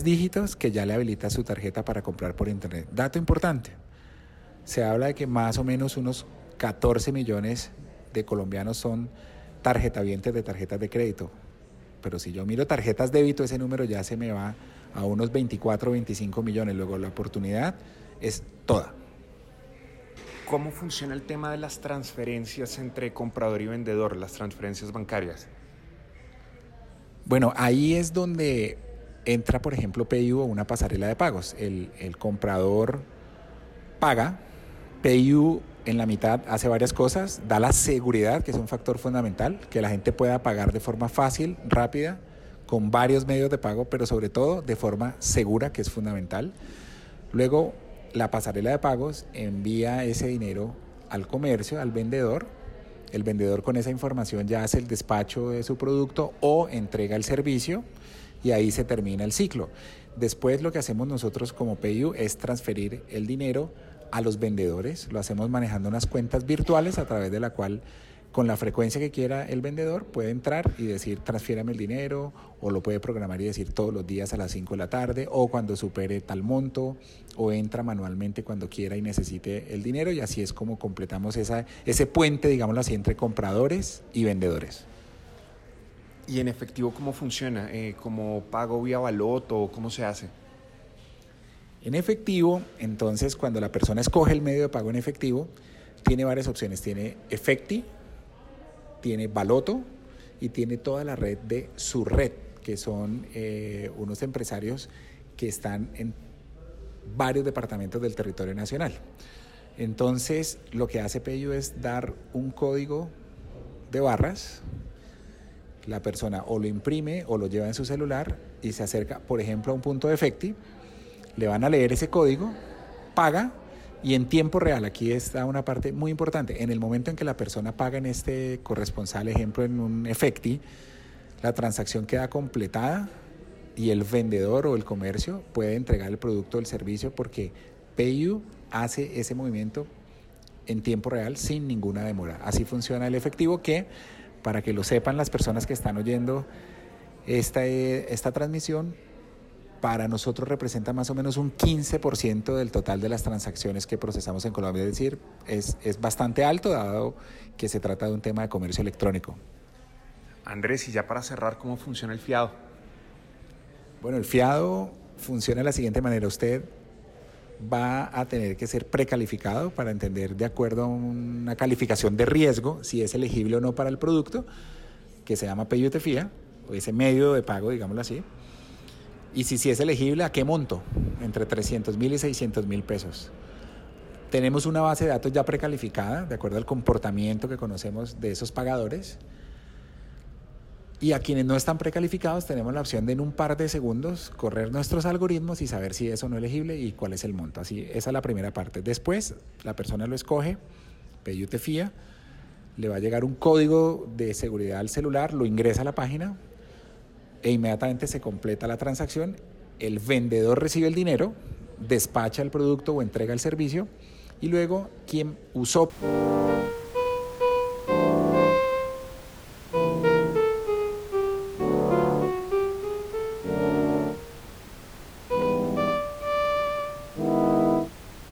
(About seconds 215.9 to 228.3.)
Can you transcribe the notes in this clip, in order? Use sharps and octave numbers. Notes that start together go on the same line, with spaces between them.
G2 D3 G3 A#3 D4 A#4
A#4
B4
B4
G2 E3 A3 D4 F#4 C5
C5
D#2 C#3 E3 B4
A#4
A4
G#4
G4
D2 D3 F#3 B3 F#4
F4
F#4
G4
G#4
A4
F#2 D3 F#3 A3 D4 A#4
G#2 E3 G3 B3 B4
D5
D5
D#3 G#3 B3 E4